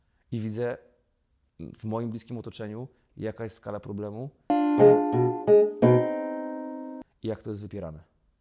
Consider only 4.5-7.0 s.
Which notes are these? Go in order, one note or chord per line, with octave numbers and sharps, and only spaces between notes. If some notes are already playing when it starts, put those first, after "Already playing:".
Already playing: D4 F4
C3 F3 G#3
B2
G#3
B2 C4 D#4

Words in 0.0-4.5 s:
I widzę w moim bliskim otoczeniu, jaka jest skala problemu